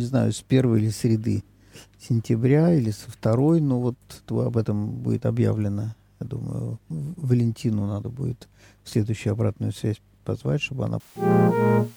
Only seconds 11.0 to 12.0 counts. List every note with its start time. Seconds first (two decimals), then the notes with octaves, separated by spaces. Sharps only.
11.17 A#2 F3 G#3 G4
11.49 A#2 G#3 A#4